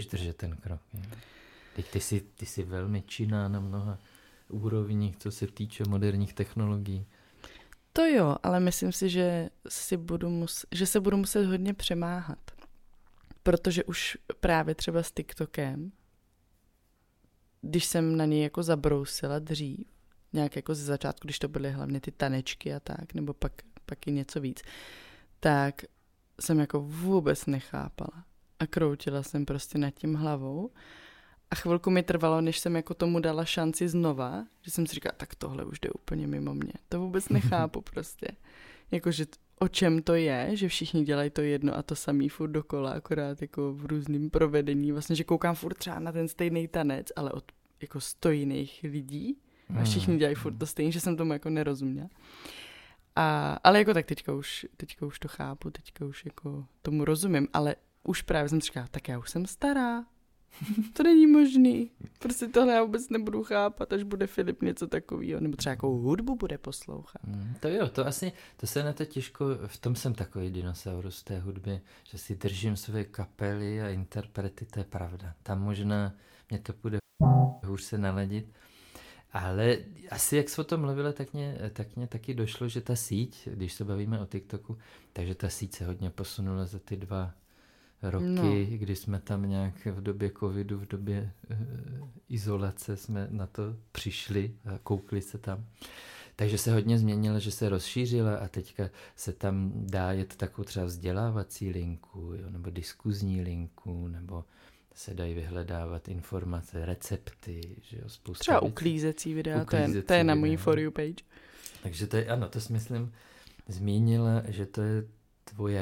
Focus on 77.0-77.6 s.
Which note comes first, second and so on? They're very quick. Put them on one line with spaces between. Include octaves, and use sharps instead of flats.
D#3 C3 B3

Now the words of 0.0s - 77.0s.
držet ten krok. Je? Teď ty jsi, ty jsi velmi činná na mnoha úrovních, co se týče moderních technologií. To jo, ale myslím si, že, si budu mus- že se budu muset hodně přemáhat. Protože už právě třeba s TikTokem, když jsem na něj jako zabrousila dřív, nějak jako ze začátku, když to byly hlavně ty tanečky a tak, nebo pak, pak i něco víc, tak jsem jako vůbec nechápala. A kroutila jsem prostě nad tím hlavou. A chvilku mi trvalo, než jsem jako tomu dala šanci znova, že jsem si říkala, tak tohle už jde úplně mimo mě. To vůbec nechápu prostě. Jakože o čem to je, že všichni dělají to jedno a to samý furt dokola, akorát jako v různém provedení. Vlastně, že koukám furt třeba na ten stejný tanec, ale od jako sto jiných lidí a všichni dělají furt to stejné, že jsem tomu jako nerozuměla. A, ale jako tak teďka už, teďka už to chápu, teďka už jako tomu rozumím, ale už právě jsem si říkala, tak já už jsem stará, to není možný. Prostě tohle já vůbec nebudu chápat, až bude Filip něco takového. Nebo třeba jakou hudbu bude poslouchat. Mm, To jo, to asi, to se na to těžko, v tom jsem takový dinosaurus té hudbě, že si držím své kapely a interprety, to je pravda. Tam možná mě to bude